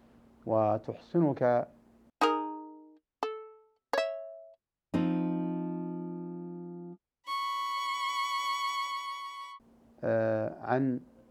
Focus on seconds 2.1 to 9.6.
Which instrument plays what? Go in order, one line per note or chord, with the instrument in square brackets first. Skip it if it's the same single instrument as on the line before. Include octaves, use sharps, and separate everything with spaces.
[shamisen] D#4 G#4 A#4
A4
C#5 E5
[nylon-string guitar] F3 C4 D#4
[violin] B5 C#6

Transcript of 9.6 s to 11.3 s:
آه، عن